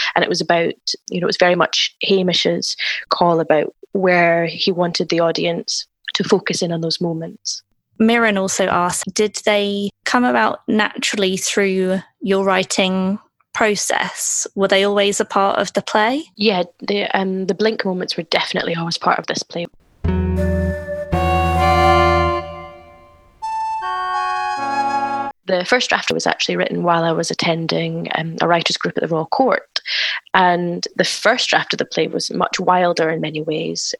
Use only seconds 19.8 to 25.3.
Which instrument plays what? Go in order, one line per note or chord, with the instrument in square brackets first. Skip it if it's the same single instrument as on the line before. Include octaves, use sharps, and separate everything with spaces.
[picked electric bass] E2 F#3
[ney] D5
[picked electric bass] E2 F3 [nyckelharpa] C#5 [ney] F#5
[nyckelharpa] F4 D5
[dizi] A5
[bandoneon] F#4 G6
[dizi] G#5
[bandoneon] A#2 C#4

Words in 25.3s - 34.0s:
The first draft was actually written while I was attending um, a writers' group at the Royal Court, and the first draft of the play was much wilder in many ways.